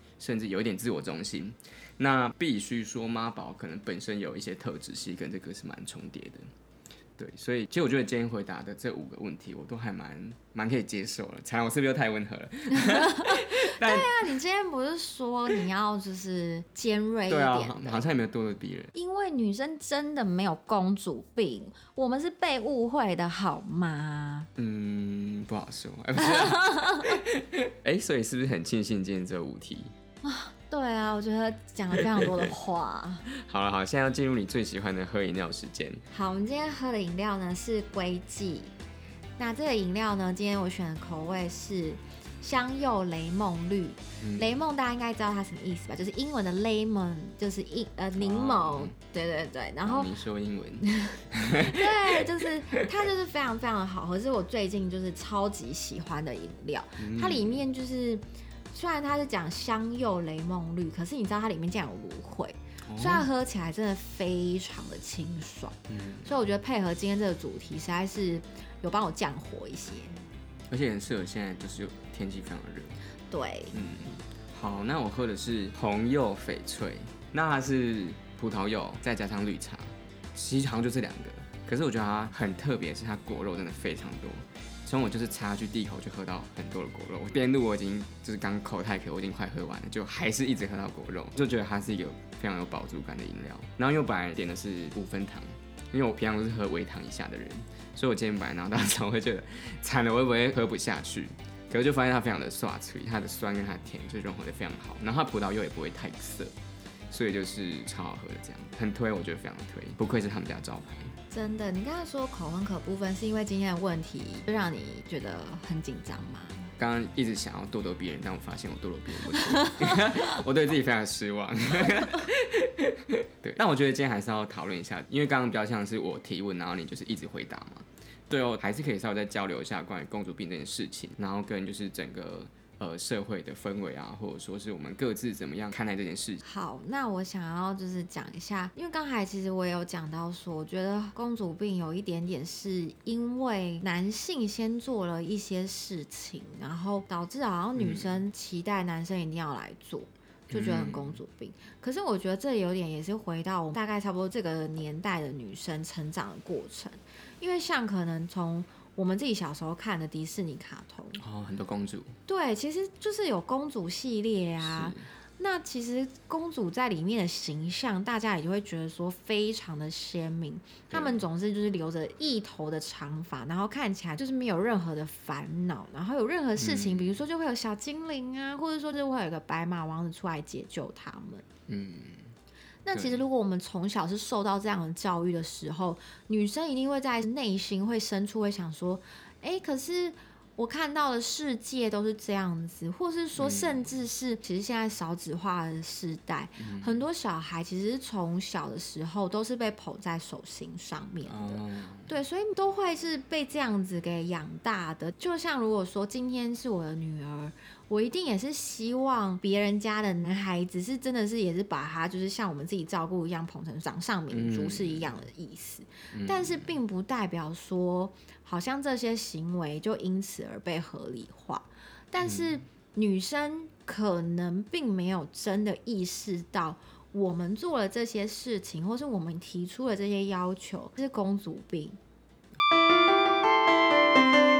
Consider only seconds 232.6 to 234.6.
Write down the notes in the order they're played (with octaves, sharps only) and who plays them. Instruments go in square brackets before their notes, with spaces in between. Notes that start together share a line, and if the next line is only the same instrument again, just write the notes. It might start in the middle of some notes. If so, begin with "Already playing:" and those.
Already playing: [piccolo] D6
[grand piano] E4
F4
G4
G4
[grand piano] A4 [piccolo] C6
[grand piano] E4
D4
C4
D4